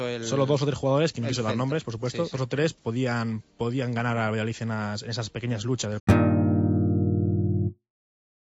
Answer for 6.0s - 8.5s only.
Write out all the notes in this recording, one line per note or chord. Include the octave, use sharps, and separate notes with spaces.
G2 A#2 D#3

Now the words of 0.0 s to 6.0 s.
el. Solo dos o tres jugadores, que no quiso dar nombres, por supuesto, sí, sí. dos o tres podían, podían ganar a Valladolid en, las, en esas pequeñas luchas del